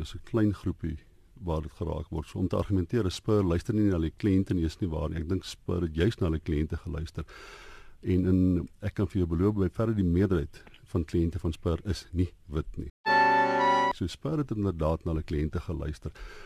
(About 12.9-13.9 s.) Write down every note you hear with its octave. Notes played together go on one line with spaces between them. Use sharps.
B2 G3 C#4 A5
B5